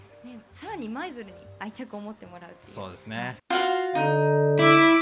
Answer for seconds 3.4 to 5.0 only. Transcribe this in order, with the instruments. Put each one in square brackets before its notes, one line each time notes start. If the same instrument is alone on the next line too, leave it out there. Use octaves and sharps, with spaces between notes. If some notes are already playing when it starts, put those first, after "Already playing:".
[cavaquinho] F4 F#4 F5
[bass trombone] D3 [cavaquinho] D#4
[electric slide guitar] E4 [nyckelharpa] E5 D6